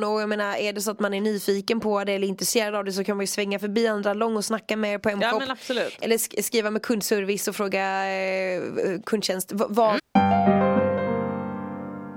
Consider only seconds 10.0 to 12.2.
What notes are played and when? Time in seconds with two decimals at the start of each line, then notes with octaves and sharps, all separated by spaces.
10.15 G2 G5
10.31 F5
10.46 G3 D#5
10.61 C5
10.76 G2 C5
10.98 C5
11.07 A#3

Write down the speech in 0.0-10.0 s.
och jag menar är det så att man är nyfiken på det eller intresserad av det så kan man ju svänga förbi andra lång och snacka med er på Ja, M-shop. absolut. Eller sk- skriva med kundservice och fråga eh, kundtjänst vad Mm.